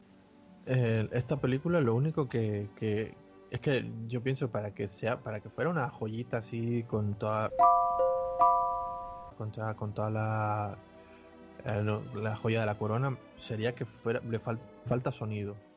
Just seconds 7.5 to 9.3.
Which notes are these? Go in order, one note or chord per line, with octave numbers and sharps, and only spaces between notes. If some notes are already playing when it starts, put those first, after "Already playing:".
Already playing: C5
F5 B5 D6
C5
F5 B5 D6